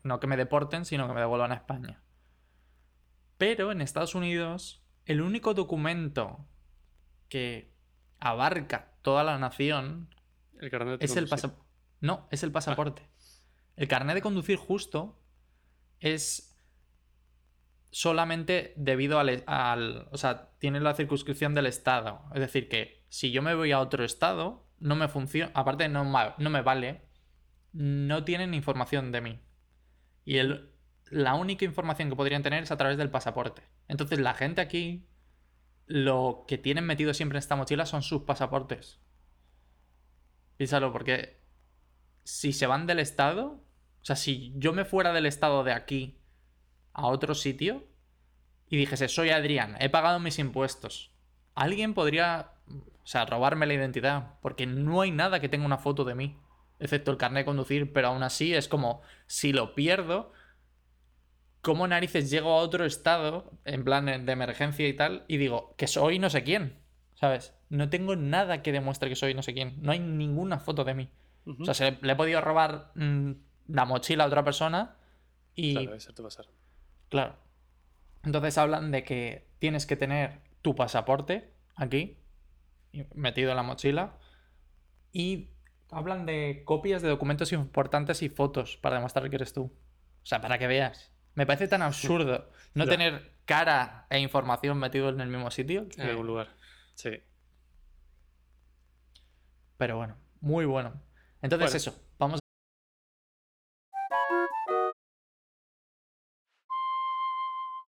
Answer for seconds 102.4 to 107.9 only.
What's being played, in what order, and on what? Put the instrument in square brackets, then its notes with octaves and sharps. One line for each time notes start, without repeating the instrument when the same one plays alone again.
[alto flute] G5
[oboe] C#5 [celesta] F5 A5 [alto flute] B5
[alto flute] F4 [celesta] B5
[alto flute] A5
[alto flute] F#4 [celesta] A#4 F#5 [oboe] D#5
[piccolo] C6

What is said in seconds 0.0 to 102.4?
no que me deporten, sino que me devuelvan a España. Pero en Estados Unidos, el único documento que abarca toda la nación El carnet de es el conducir. pasaporte. No, es el pasaporte. El carnet de conducir justo es solamente debido al, al- O sea, tiene la circunscripción del estado. Es decir, que si yo me voy a otro estado, no me funciona. Aparte, no, no me vale. No tienen información de mí. Y el, la única información que podrían tener es a través del pasaporte. Entonces, la gente aquí. Lo que tienen metido siempre en esta mochila son sus pasaportes. Piénsalo, porque si se van del estado, o sea, si yo me fuera del estado de aquí a otro sitio y dijese, soy Adrián, he pagado mis impuestos, alguien podría, o sea, robarme la identidad, porque no hay nada que tenga una foto de mí. excepto el carnet de conducir, pero aún así es como, si lo pierdo, ¿cómo narices llego a otro estado, en plan de emergencia y tal, y digo, que soy no sé quién? ¿Sabes? No tengo nada que demuestre que soy no sé quién. No hay ninguna foto de mí. O sea, se le, he podido robar mm, la mochila a otra persona y... Claro, pasar. Claro. Entonces hablan de que tienes que tener tu pasaporte aquí, metido en la mochila, y hablan de copias de documentos importantes y fotos para demostrar que eres tú. O sea, para que veas. Me parece tan absurdo no Ya. tener cara e información metido en el mismo sitio. que- En algún lugar. Sí. Pero bueno, muy bueno. Entonces Bueno. eso, vamos